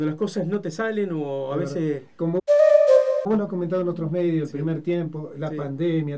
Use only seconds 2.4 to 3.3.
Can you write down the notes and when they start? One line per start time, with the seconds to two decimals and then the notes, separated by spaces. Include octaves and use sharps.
2.48 D5
2.59 D#5
2.70 D5
2.88 C5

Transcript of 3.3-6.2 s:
vos lo has comentado en otros medios, sí. el primer tiempo, la sí. pandemia,